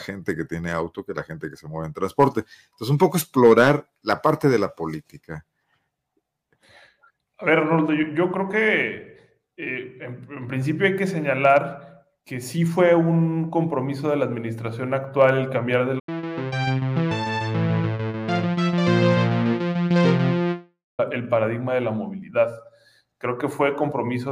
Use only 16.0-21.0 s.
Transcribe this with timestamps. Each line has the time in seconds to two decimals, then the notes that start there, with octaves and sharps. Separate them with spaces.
16.08 E3
16.23 E3
16.37 C3
16.52 C3 G5
16.67 C3
16.82 C3
16.96 E3
17.11 A2 A5
17.26 A2
17.41 A2
17.54 E3
17.70 A2
17.84 A2
17.99 A2
18.14 A2
18.28 F3 F5
18.43 F3
18.57 F3 E5
18.73 F3 D5
18.86 A#2 C5
19.02 F3
19.17 A#2
19.31 F3
19.46 F3
19.60 F3
19.75 F3
19.90 F3
19.96 C5
20.04 C3 A#4
20.19 F3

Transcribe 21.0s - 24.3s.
el paradigma de la movilidad. Creo que fue compromiso,